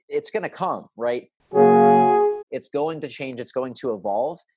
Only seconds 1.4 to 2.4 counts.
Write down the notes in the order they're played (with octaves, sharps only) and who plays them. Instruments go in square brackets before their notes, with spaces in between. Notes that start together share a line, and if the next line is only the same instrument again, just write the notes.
[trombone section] C#3 F#3 A#3 F#4 G#4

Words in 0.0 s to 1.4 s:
it's going to come, right?